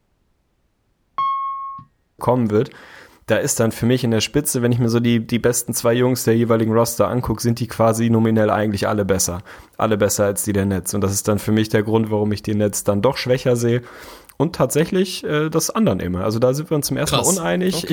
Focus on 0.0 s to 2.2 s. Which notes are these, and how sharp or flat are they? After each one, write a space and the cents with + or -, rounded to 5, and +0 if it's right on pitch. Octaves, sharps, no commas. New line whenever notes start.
C#6 -30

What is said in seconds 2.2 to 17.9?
kommen wird, da ist dann für mich in der Spitze, wenn ich mir so die, die besten zwei Jungs der jeweiligen Roster angucke, sind die quasi nominell eigentlich alle besser. Alle besser als die der Netz. Und das ist dann für mich der Grund, warum ich die Netz dann doch schwächer sehe. Und tatsächlich äh, das Under nehme. Also da sind wir uns zum ersten Krass. Mal uneinig. Okay.